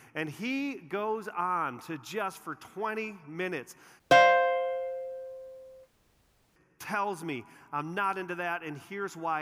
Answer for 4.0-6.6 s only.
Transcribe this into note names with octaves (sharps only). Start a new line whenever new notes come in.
C5 F5